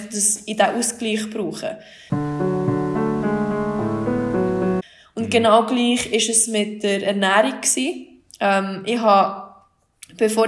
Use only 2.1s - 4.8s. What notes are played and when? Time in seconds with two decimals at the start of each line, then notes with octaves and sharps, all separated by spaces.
2.12 D3
2.40 F#3
2.67 D3
2.95 A3
3.23 G#3
3.51 G#3
3.79 A2
4.06 B3
4.34 F#3
4.61 F#3